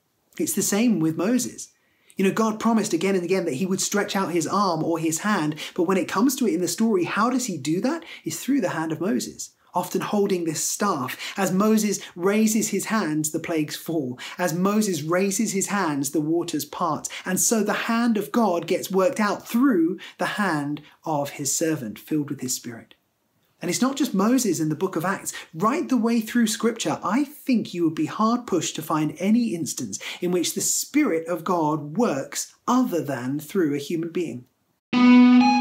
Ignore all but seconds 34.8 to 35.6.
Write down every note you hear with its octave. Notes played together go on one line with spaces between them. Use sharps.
B3
G#5